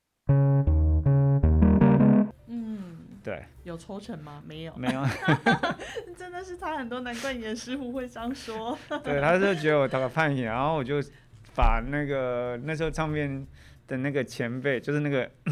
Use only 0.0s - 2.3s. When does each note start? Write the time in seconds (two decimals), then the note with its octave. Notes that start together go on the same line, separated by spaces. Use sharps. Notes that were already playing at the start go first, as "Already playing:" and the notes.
0.29 C#3
0.67 D#2
1.06 C#3
1.43 D#2
1.62 G3 A#3
1.81 C#3 G3 A#3
2.00 G#3 B3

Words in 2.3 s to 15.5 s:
嗯，对。有抽成吗？没有，没有。真的是差很多，难怪你的师傅会这样说。对，他就觉得我打个叛逆，然后我就把那个那时候唱片。的那个前辈就是那个